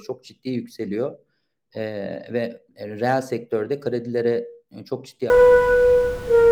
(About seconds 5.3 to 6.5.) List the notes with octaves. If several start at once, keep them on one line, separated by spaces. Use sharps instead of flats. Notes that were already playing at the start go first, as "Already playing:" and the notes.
Already playing: B4
A#4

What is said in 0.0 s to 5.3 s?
çok ciddi yükseliyor e, ve reel sektörde kredilere çok ciddi